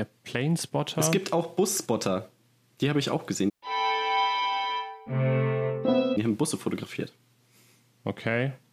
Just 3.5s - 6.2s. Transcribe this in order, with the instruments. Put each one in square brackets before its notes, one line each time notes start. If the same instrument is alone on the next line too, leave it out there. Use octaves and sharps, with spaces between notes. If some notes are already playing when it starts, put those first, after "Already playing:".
[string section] A4 G5 B5
C3 A3
[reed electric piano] B3 C4 [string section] E5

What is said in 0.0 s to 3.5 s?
Der Planespotter. Es gibt auch Busspotter. Die habe ich auch gesehen.